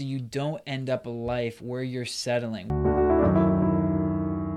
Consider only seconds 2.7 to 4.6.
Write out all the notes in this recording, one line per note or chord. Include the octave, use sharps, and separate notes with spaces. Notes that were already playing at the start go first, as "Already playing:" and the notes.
Already playing: D2 D3 F#4
D2 D3 F#4
F#4
E4
D4
F#2 D#3 D#4
E4
E4
D#3 E4